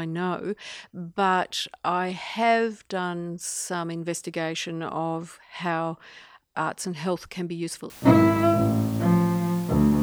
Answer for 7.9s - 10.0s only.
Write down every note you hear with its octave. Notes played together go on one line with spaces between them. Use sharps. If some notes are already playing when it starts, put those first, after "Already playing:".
G#1 E4
A1
F3
D2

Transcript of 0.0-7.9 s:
know. But I have done some investigation of how arts and health can be useful